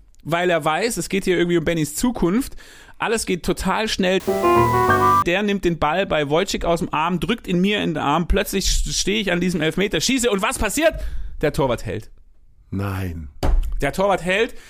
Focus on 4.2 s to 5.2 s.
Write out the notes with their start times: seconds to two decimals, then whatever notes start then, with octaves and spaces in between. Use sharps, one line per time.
4.27 G3 G4 E5
4.43 E2 F4
4.55 D#1 B5
4.73 F#4
4.88 G1 C#6 D6 G6
5.00 B5 D6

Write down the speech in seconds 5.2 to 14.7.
Der nimmt den Ball bei Wojcik aus dem Arm, drückt ihn mir in den Arm. Plötzlich stehe ich an diesem Elfmeter, schieße und was passiert? Der Torwart hält. Nein. Der Torwart hält,